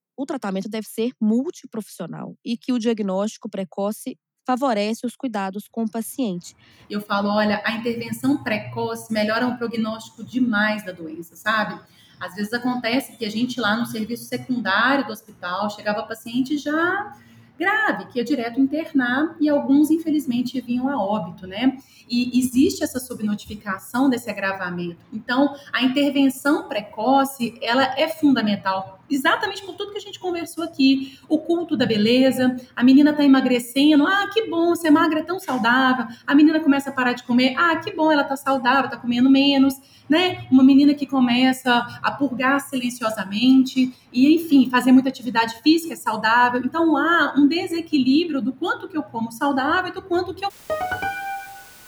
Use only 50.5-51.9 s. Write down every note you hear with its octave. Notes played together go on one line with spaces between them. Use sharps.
D#5
F#5
F#6
G5